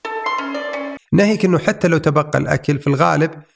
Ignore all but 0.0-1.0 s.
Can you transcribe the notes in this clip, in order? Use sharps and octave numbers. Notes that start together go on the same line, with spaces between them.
A4
C6
C#4
D5
C#4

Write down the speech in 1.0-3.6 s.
ناهيك أنه حتى لو تبقى الأكل في الغالب